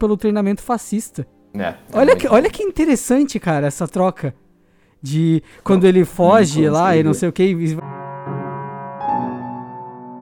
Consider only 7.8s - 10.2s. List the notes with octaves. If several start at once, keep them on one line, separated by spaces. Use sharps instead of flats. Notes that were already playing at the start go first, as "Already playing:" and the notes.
Already playing: C#3 F#3
C#3 F#3
G#5
B2 F#3 A5